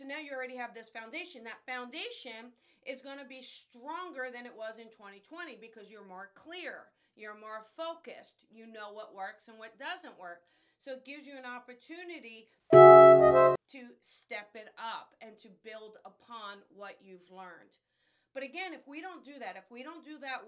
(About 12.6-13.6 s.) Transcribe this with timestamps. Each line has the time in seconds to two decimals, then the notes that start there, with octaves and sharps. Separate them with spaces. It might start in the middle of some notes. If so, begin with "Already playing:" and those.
12.73 C#3 F#4 G#4 E5
13.21 D2 D#5
13.33 C5 E5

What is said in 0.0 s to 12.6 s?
now you already have this foundation. That foundation is going to be stronger than it was in 2020 because you're more clear, you're more focused, you know what works and what doesn't work. So it gives you an opportunity